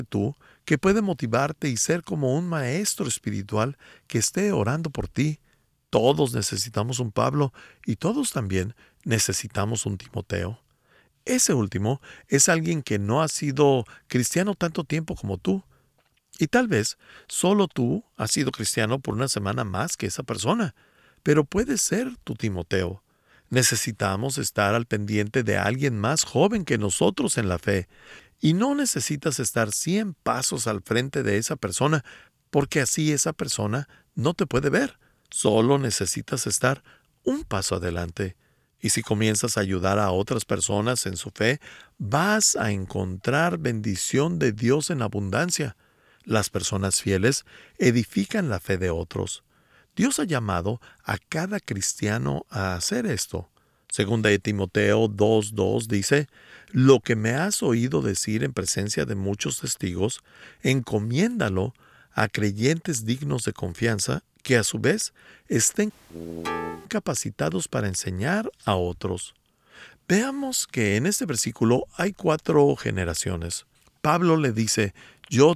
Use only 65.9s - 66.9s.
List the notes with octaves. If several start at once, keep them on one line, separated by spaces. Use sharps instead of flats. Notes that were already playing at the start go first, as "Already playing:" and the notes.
E2
G4 A4 G#5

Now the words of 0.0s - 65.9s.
tú que puede motivarte y ser como un maestro espiritual que esté orando por ti. Todos necesitamos un Pablo y todos también necesitamos un Timoteo. Ese último es alguien que no ha sido cristiano tanto tiempo como tú. Y tal vez solo tú has sido cristiano por una semana más que esa persona, pero puede ser tu Timoteo. Necesitamos estar al pendiente de alguien más joven que nosotros en la fe, y no necesitas estar cien pasos al frente de esa persona, porque así esa persona no te puede ver. Solo necesitas estar un paso adelante. Y si comienzas a ayudar a otras personas en su fe, vas a encontrar bendición de Dios en abundancia. Las personas fieles edifican la fe de otros. Dios ha llamado a cada cristiano a hacer esto. Segunda de Timoteo 2.2 dice, Lo que me has oído decir en presencia de muchos testigos, encomiéndalo a creyentes dignos de confianza, que a su vez estén